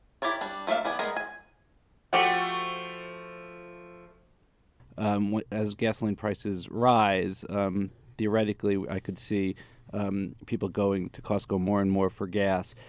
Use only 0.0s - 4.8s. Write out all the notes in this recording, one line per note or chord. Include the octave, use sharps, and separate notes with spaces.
E4 G4 A#4 C#5 D5
G3 D4
D#3 A3 A#3 E5 F5
E3 B3 D5 G#5
G#3 A3 B3 G#4 A#4
G#5
F3 A3 F#4 G4 F#5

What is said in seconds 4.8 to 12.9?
um, as gasoline prices rise, um, theoretically, I could see um, people going to Costco more and more for gas.